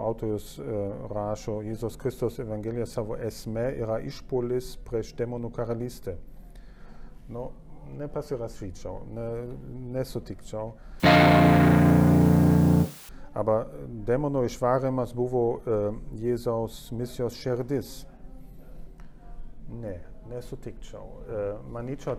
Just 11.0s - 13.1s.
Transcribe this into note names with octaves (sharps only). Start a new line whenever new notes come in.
F2 D3 D#5 F5